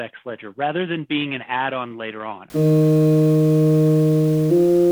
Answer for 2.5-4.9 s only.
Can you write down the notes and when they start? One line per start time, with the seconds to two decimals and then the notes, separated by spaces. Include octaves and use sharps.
2.55 D#3
4.50 F3